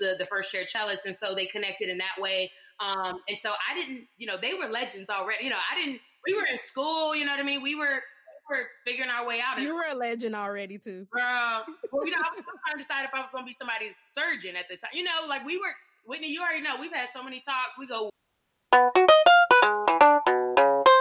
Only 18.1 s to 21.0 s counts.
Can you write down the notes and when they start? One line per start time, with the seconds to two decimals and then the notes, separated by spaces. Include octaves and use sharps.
18.73 B3
18.95 F#4
19.08 D#5
19.26 F5
19.51 B4
19.62 G#3
19.88 E3
20.01 D4
20.27 B2
20.57 C#3
20.86 C5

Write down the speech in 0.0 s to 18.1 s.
the the first chair cellist, and so they connected in that way. Um, and so I didn't, you know, they were legends already. You know, I didn't. We were in school. You know what I mean? We were we were figuring our way out. You were a legend already too. Uh, well, you know, I was trying to decide if I was going to be somebody's surgeon at the time. You know, like we were. Whitney, you already know we've had so many talks. We go